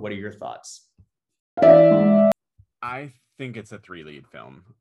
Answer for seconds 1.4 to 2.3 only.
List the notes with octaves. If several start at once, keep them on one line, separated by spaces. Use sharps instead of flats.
F5
E3 D5 E5
G#2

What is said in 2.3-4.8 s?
I think it's a three lead film.